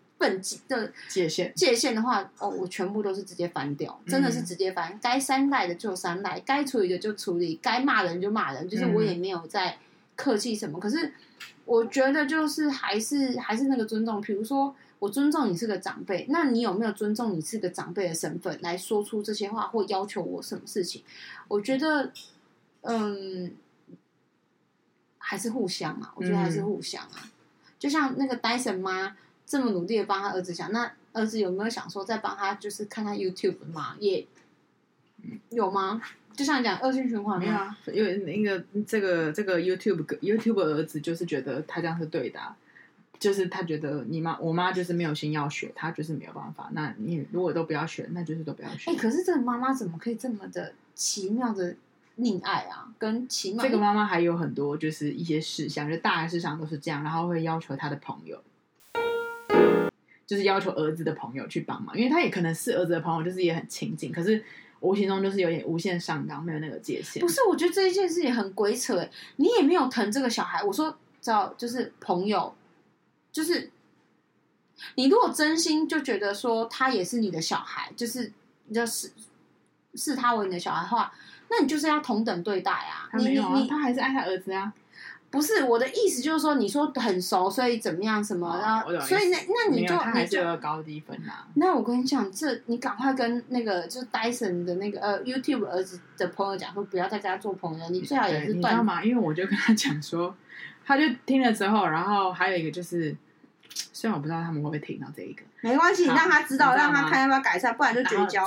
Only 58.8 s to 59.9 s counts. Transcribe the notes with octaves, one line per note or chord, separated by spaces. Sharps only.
A#4
G#4
F3 G#3 B3 D4 A#4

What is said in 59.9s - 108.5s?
就是要求儿子的朋友去帮忙，因为他也可能是儿子的朋友，就是也很亲近，可是无形中就是有点无限上纲，没有那个界限。不是，我觉得这一件事情很鬼扯诶，你也没有疼这个小孩。我说，知道就是朋友，就是你如果真心就觉得说他也是你的小孩，就是你要视视他为你的小孩的话，那你就是要同等对待啊。他没有啊，你你他还是爱他儿子啊。不是我的意思，就是说你说很熟，所以怎么样？什么？哦、然后所以那那你就他还是有个高低分啊。那我跟你讲，这你赶快跟那个就是 Dyson 的那个呃 YouTube 儿子的朋友讲，说不要在家做朋友，你最好也是断。你知道吗？因为我就跟他讲说，他就听了之后，然后还有一个就是，虽然我不知道他们会不会听到这一个，没关系，你让他知道，让他看要不要改善，不然就绝交了。